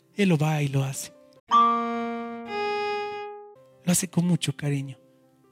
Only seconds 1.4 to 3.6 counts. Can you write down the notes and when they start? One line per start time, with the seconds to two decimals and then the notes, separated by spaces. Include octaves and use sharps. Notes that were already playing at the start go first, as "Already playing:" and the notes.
1.51 A#3 A#5 C#6 D6
2.49 G#4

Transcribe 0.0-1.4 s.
Él lo va y lo hace.